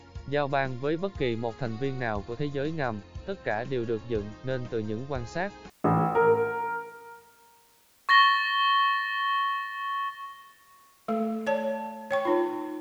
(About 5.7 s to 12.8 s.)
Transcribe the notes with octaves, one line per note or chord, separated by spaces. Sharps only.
A1
A#4
C#6 A6 A#6 G7
A3 A4
C#5 D5 A5
C#5 G5 C#6
D#4 F4